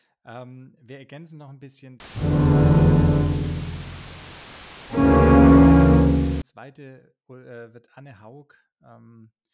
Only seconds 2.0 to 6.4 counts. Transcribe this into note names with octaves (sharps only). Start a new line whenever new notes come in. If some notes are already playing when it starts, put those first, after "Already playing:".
F1 E2 D3
D2 C#3 E3 A#3 C#4